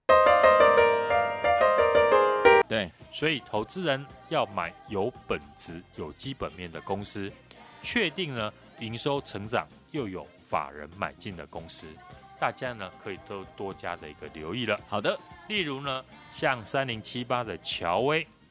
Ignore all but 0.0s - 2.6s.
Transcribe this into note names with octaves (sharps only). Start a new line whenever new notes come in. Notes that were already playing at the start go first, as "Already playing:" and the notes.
C5 D#5
D5 F5
C5 D#5
A#4 D5
A#4 D5
D5 F5
D5 F5
C5 D#5
A#4 D5
A#4 D5
G#4 C5
G4 A#4